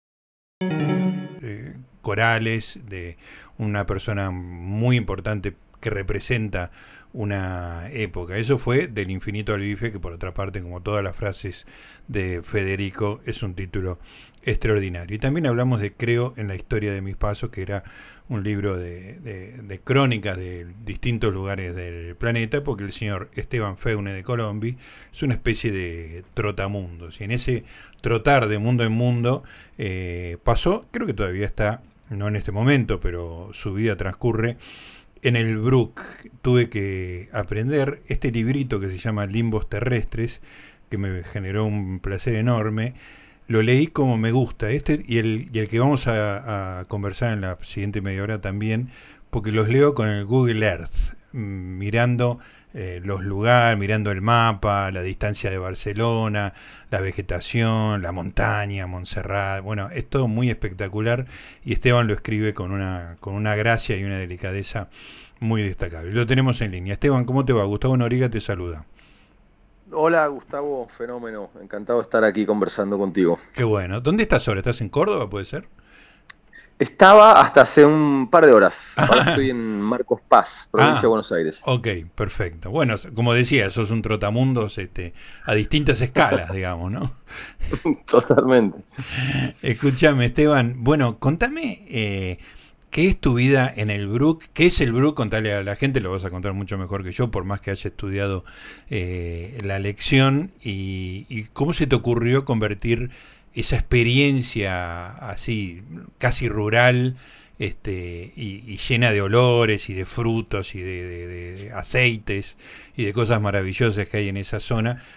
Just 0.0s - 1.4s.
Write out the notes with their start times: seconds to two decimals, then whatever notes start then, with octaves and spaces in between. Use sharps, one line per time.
0.61 F#3
0.70 D#3
0.80 D3
0.89 F#3